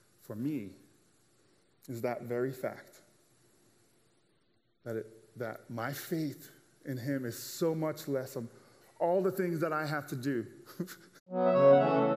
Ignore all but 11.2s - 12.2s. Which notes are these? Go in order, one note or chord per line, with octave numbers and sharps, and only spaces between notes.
F#3 B3
E5
C#3 C#5
F#5
E3 A3 C#4 E5
A4